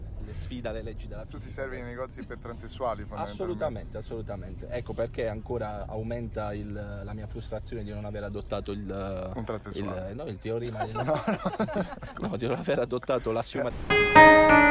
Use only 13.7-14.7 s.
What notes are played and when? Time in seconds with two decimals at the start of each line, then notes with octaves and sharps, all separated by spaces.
13.90 G#4
14.15 D#4
14.49 D4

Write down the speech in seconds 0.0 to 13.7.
le sfida le leggi della Tu ti fisica. servi nei negozi per transessuali. Assolutamente, assolutamente. Ecco perché ancora aumenta il- la mia frustrazione di non aver adottato il, Un transessuale. il, no, il teorema del- no, di non aver adottato l'assioma